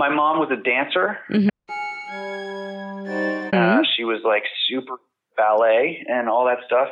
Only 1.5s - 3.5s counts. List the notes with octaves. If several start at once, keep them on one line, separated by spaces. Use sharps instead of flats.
G#4 F6 C#7
G3 G#6
D#4 F#4 C5 G5 A6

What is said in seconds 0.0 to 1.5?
My mom was a dancer. Mm-hmm.